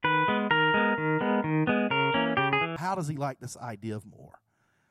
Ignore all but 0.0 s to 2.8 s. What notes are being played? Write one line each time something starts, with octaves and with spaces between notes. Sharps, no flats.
D#3 B4
G#3 B3
D#3 A#4
G#3 B3
D#3
G#3 B3
D#3
G#3 B3
C#3 A#4
E3 A#3 C#4
C#3 G4
G#4
E3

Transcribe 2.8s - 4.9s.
how does He like this idea of more?